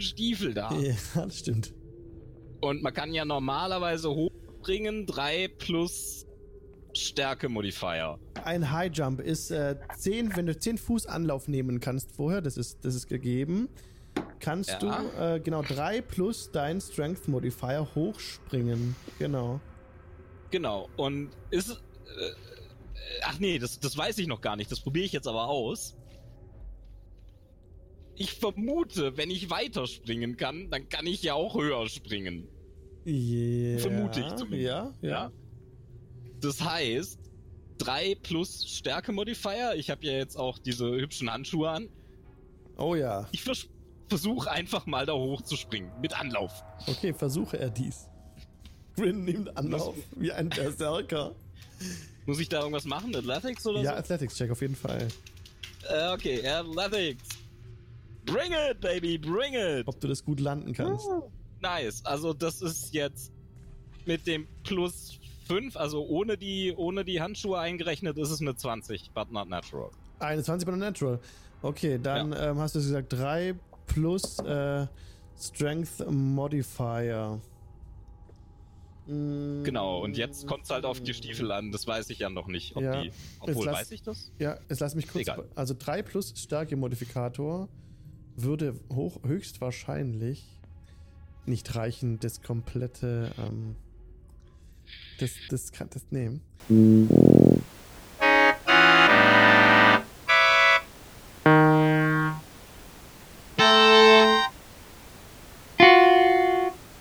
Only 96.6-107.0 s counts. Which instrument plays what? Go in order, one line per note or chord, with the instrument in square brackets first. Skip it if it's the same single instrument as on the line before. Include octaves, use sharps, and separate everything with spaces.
[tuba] A2
E1
[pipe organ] C#4 D#4 G#4 C#5
E3 C#4 F4 F#5 D#6 F6
A2 G3 B3 D4 D#4
B4 C#5 E5 D6
[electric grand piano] D#3
[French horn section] A3 [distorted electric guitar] A4 [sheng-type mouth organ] G5 A#5 [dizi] C6
[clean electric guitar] F4 F#4